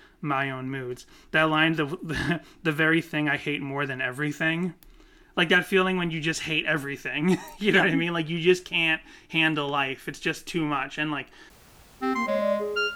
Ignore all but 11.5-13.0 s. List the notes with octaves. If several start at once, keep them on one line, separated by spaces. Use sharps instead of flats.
C4 G4
A#3 C6
G#3 C#5
D5
G#4
F6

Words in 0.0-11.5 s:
my own moods. That line, the, the, the very thing I hate more than everything, like that feeling when you just hate everything. you know what I mean? Like you just can't handle life. It's just too much. And like